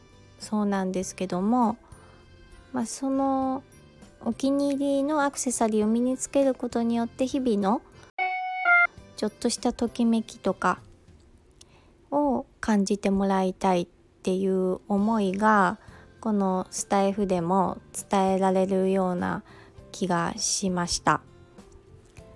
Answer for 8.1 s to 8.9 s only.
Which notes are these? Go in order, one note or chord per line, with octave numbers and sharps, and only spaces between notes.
F#5
F5